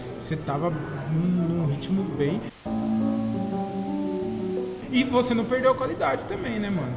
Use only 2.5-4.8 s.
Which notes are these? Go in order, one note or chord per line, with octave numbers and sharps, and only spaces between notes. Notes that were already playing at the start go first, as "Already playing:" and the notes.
A1
A2
C#4
A2
G3
G3
G3
D4
F#3
A1
F#3
B3